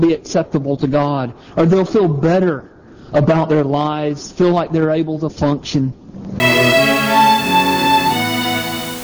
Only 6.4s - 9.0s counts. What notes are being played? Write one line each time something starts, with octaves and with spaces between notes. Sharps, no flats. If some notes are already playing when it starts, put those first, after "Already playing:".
Already playing: E2 B2 B3 E5
C#3 A3 C#4
A5
E2 C#3 F#3 A5
A2 E3 B3 F#5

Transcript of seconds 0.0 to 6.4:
be acceptable to God, or they'll feel better about their lives, feel like they're able to function.